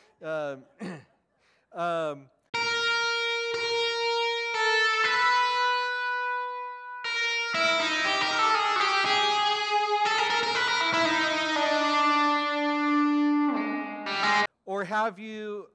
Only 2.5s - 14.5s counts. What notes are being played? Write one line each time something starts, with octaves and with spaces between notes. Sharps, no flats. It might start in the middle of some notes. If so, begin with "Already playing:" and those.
A#4
A#4
A4
B4
A#4
E4
D#4
G4
A#4
A4
G#4
F#4
G4
G#4
A4
A#4
A#4
A#4
B4
A#4
E4
E4
D#4
D4
G#3
G3
G#3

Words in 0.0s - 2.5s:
Um, um,